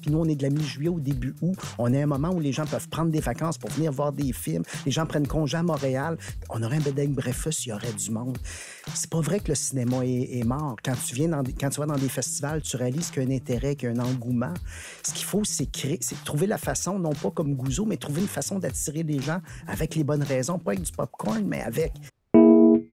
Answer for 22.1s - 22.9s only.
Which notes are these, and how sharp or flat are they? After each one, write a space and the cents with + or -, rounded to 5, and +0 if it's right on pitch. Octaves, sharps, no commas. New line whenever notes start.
A#3 +0 E4 +0 G#4 +0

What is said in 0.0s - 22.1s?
Puis nous, on est de la mi-juillet au début août. On est à un moment où les gens peuvent prendre des vacances pour venir voir des films. Les gens prennent congé à Montréal. On aurait un bedeng breakfast, il y aurait du monde. C'est pas vrai que le cinéma est, mort. Quand tu, viens quand tu vas dans des festivals, tu réalises qu'il y a un intérêt, qu'il y a un engouement. Ce qu'il faut, c'est créer, c'est trouver la façon, non pas comme Gouzeau, mais trouver une façon d'attirer les gens avec les bonnes raisons, pas avec du popcorn, mais avec